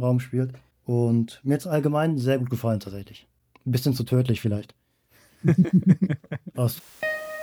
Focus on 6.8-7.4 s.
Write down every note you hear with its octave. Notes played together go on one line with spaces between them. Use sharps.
D#5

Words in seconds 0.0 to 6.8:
Raum spielt. Und mir hat es allgemein sehr gut gefallen tatsächlich. Ein bisschen zu tödlich vielleicht. Aus